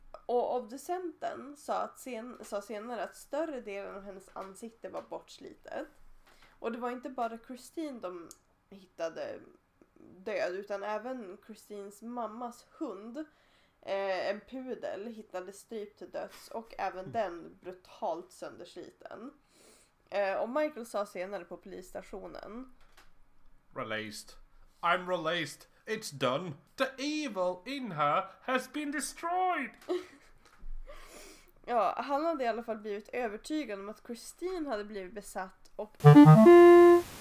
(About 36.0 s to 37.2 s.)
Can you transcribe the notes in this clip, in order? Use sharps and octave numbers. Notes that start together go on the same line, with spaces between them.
D3
D4
D#3
A3
F4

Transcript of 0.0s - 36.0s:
och obducenten sa, att sen, sa senare att större delen av hennes ansikte var bortslitet. Och det var inte bara Christine de hittade död utan även Christines mammas hund, eh, en pudel, hittades strypt till döds och även den brutalt söndersliten. Eh, och Michael sa senare på polisstationen Released. I'm released. It's done. The evil in her has been destroyed. Ja, han hade i alla fall blivit övertygad om att Christine hade blivit besatt och